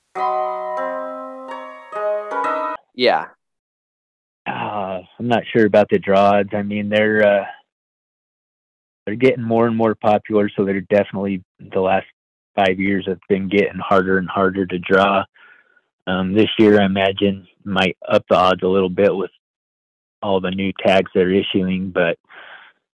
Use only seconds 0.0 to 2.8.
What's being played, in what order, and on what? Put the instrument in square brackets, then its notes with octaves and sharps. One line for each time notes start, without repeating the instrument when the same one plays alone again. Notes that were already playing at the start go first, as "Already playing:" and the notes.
[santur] F#3 D#5 B5 C6
C4
C#5 A#5
G#3 D#5
C#4 A#4 B4
D4 D#4 D#5 E5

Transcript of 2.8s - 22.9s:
yeah uh, i'm not sure about the draws i mean they're uh, they're getting more and more popular so they're definitely the last five years have been getting harder and harder to draw. Um, this year, I imagine might up the odds a little bit with all the new tags they're issuing, but